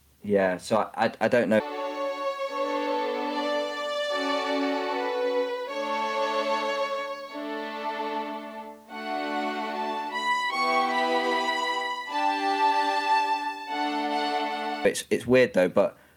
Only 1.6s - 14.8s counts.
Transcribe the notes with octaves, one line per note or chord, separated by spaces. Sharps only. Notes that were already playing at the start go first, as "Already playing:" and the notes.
Already playing: D4 F#4 A4
C#5
B3 D4 A4
D5
C#4 F#4 A4
B4
A3 D4 A4 C#5
A3 D4 A4
A3 D4 F#4 F#5
A5
B5
B3 E4 G4 C#6
B5
D4 G4 A5
A3 D4 A4 F#5
F#5
F#5